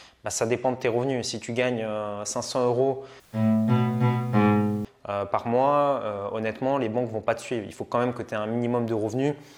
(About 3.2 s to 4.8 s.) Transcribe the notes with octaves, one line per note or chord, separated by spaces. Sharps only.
A2
B2
B2
G#2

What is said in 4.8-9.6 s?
par mois, honnêtement, les banques vont pas te suivre. Il faut quand même que tu aies un minimum de revenus,